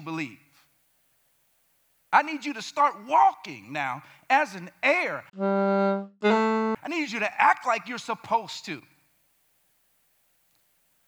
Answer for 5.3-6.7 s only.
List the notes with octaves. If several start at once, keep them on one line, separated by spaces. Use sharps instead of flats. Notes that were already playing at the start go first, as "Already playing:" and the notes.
G3
G#3
A3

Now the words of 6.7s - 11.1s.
I need you to act like you're supposed to.